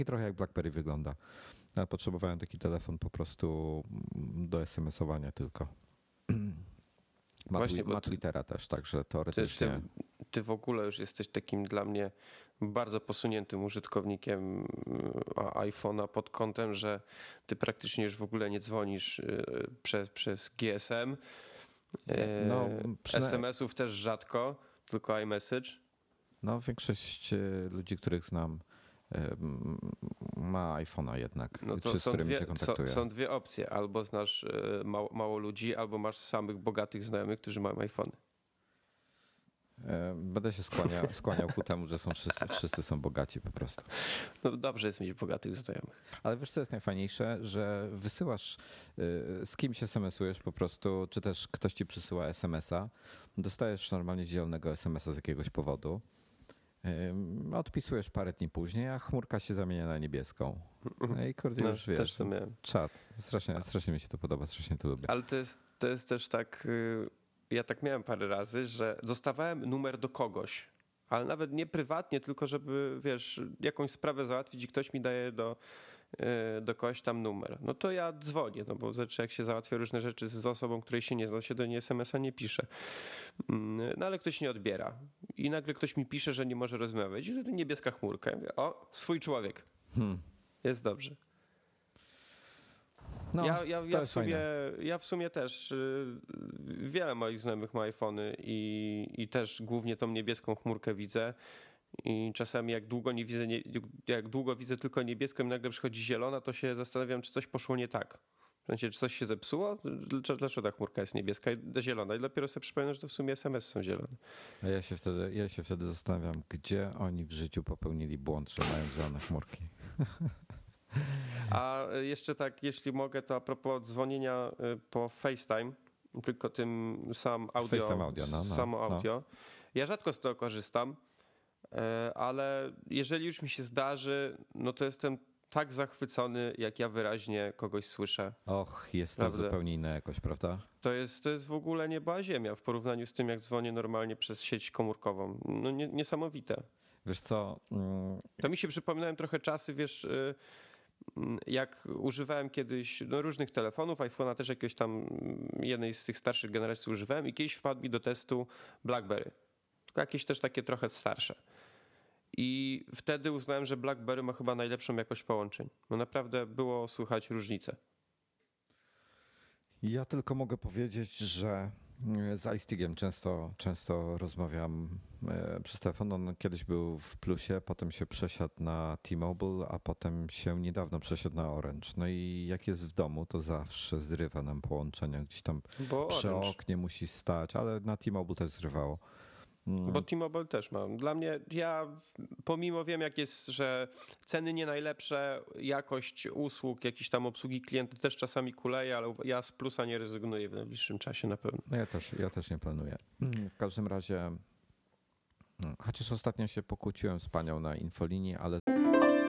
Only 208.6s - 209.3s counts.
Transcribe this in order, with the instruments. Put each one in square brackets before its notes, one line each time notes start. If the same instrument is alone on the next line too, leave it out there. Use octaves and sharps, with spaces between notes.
[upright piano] C4
D4
E4
C5
D5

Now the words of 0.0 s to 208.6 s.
trochę jak BlackBerry wygląda. Ale potrzebowałem taki telefon po prostu do SMS-owania tylko. Ma, Właśnie, ma Twittera ty, też, także teoretycznie. Ty, ty, w ogóle już jesteś takim dla mnie bardzo posuniętym użytkownikiem iPhone'a pod kątem, że ty praktycznie już w ogóle nie dzwonisz y, przez, przez GSM. No, e, SMS-ów też rzadko, tylko iMessage. No, większość y, ludzi, których znam, ma iPhone'a jednak, no to czy z którymi dwie, się kontaktuje. Są dwie opcje. Albo znasz e, mało, mało ludzi, albo masz samych bogatych znajomych, którzy mają iPhony. E, będę się skłaniał, skłaniał ku temu, że są wszyscy, wszyscy są bogaci po prostu. No dobrze jest mieć bogatych znajomych. Ale wiesz co jest najfajniejsze, że wysyłasz e, z kimś SMS-ujesz po prostu, czy też ktoś ci przysyła SMS-a, dostajesz normalnie zielonego SMS-a z jakiegoś powodu Odpisujesz parę dni później, a chmurka się zamienia na niebieską. No i kurde, no, już wiesz, też to miałem. czat. Strasznie, strasznie mi się to podoba, strasznie to lubię. Ale to jest, to jest też tak, y, ja tak miałem parę razy, że dostawałem numer do kogoś, ale nawet nie prywatnie, tylko żeby, wiesz, jakąś sprawę załatwić i ktoś mi daje do, do kogoś tam numer. No to ja dzwonię, no bo znaczy jak się załatwia różne rzeczy z osobą, której się nie zna, się do niej SMS-a nie pisze. Mm, no ale ktoś nie odbiera. I nagle ktoś mi pisze, że nie może rozmawiać. I to niebieska chmurka. Ja mówię, o, swój człowiek. Hmm. Jest dobrze. No, ja, ja, ja, w sumie, ja w sumie też y, wiele moich znajomych ma iPhony i, i też głównie tą niebieską chmurkę widzę. I czasami jak długo nie widzę, nie, jak długo widzę tylko niebieską i nagle przychodzi zielona, to się zastanawiam, czy coś poszło nie tak. W sensie, czy coś się zepsuło? Dlaczego ta chmurka jest niebieska i zielona? I dopiero sobie przypomnę, że to w sumie SMS są zielone. A ja się wtedy, ja się wtedy zastanawiam, gdzie oni w życiu popełnili błąd, że mają zielone chmurki. A jeszcze tak, jeśli mogę, to a propos dzwonienia y, po FaceTime, tylko tym sam audio, FaceTime audio, no, no, samo no. audio. No. Ja rzadko z tego korzystam, ale jeżeli już mi się zdarzy, no to jestem tak zachwycony, jak ja wyraźnie kogoś słyszę. Och, jest to zupełnie inna jakość, prawda? To jest, to jest w ogóle nieba ziemia w porównaniu z tym, jak dzwonię normalnie przez sieć komórkową. No nie, niesamowite. Wiesz co? Mm... To mi się przypominają trochę czasy, wiesz, y, mm, jak używałem kiedyś no, różnych telefonów, iPhone'a też jakiegoś tam mm, jednej z tych starszych generacji używałem i kiedyś wpadł mi do testu BlackBerry. Tylko jakieś też takie trochę starsze. I wtedy uznałem, że BlackBerry ma chyba najlepszą jakość połączeń. No naprawdę było słychać różnicę. Ja tylko mogę powiedzieć, że mm, z iStigiem często, często rozmawiam e, przez telefon. On kiedyś był w plusie, potem się przesiadł na T-Mobile, a potem się niedawno przesiadł na Orange. No i jak jest w domu, to zawsze zrywa nam połączenia. Gdzieś tam Bo przy Orange. oknie musi stać, ale na T-Mobile też zrywało. Mm. Bo T-Mobile też mam. Dla mnie, ja pomimo wiem, jak jest, że ceny nie najlepsze, jakość usług, jakieś tam obsługi klienta też czasami kuleje, ale ja z plusa nie rezygnuję w najbliższym czasie na pewno. No ja też, ja też nie planuję. Mm, w każdym razie, mm, chociaż ostatnio się pokłóciłem z panią na infolinii, ale